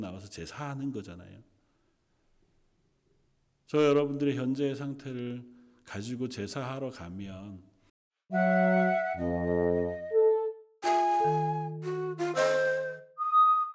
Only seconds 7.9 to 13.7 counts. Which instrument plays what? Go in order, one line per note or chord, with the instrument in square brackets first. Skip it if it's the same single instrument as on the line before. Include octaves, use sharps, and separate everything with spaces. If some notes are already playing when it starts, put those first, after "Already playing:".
[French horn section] F#3 [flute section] E5 F#5
[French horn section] F2 [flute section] D#5
[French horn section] A4
[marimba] F4 E5 [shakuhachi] G#5
[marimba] D#3 A4
[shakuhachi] F#4
F4
[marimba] A4 D#5 E6 [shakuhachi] C5
[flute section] D#6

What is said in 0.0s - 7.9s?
나와서 제사하는 거잖아요. 저 여러분들의 현재의 상태를 가지고 제사하러 가면